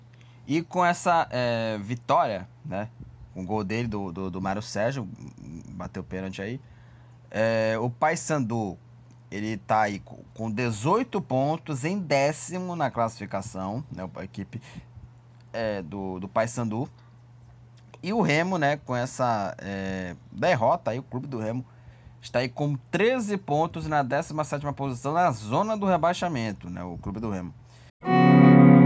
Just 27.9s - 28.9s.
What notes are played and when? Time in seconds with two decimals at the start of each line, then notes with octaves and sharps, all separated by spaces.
28.05 C#3 F3 B3 F#4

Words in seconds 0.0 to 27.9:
E com essa é, vitória, né? Com o gol dele, do, do, do Mário Sérgio, bateu pênalti aí. É, o Paysandu, ele tá aí com 18 pontos em décimo na classificação, né? A equipe é, do, do Paysandu. E o Remo, né, com essa é, derrota aí, o clube do Remo está aí com 13 pontos na 17ª posição na zona do rebaixamento, né, o clube do Remo.